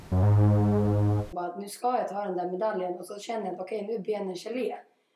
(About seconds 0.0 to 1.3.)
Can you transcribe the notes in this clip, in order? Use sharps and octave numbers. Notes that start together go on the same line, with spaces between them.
F#2
G#2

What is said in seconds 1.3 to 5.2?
bara att nu ska jag ta den där medaljen och så känner jag att okej nu är benen gelé.